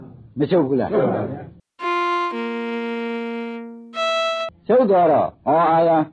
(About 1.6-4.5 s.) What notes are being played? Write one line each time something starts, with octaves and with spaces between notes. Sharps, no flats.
F4
A#3
E5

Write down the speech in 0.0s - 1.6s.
မချုပ်ဘူးလားဟုတ်ပါဗျာ